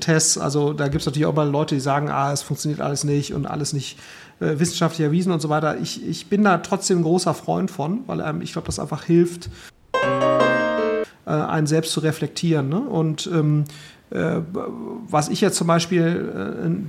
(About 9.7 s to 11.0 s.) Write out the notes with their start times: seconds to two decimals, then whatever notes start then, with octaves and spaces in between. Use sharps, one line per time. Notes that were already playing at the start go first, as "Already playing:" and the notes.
9.94 C5
10.02 C3 C#5
10.21 D#4 C#5
10.40 A#3 C5
10.59 D#4
10.78 A3